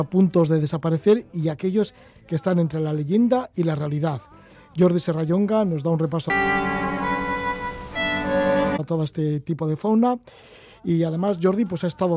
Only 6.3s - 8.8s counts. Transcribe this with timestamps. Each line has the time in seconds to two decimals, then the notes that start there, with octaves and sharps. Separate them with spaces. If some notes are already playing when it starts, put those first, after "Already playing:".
Already playing: F#2 D3 G3 C#4 G4
7.02 B4
7.95 F#2 D3 G3 B3 D4 E5
8.26 C#5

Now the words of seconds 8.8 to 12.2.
a todo este tipo de fauna y además Jordi pues, ha estado